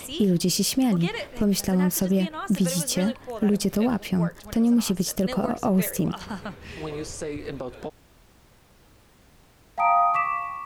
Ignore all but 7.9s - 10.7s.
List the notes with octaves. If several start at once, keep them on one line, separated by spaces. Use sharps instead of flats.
F5 G5 A5 A#5 D#6 D7
C#6 D6 B6 E7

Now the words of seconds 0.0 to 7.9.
i ludzie się śmiali. Pomyślałam sobie, widzicie, ludzie to łapią. To nie musi być tylko Austin.